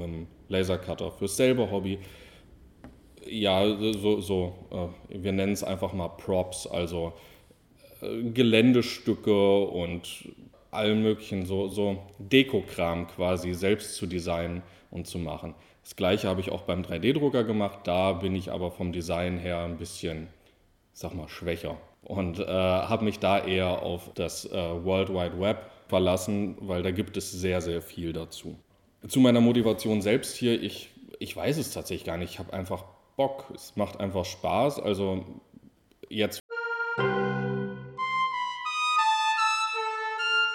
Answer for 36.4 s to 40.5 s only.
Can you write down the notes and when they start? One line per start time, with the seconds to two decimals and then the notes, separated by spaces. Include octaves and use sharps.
36.51 A#4 F6
36.98 C2 G4 B4 C6
37.98 C6
38.32 B5
38.66 D#6
38.98 A5
39.38 E6
39.76 A4
40.19 F6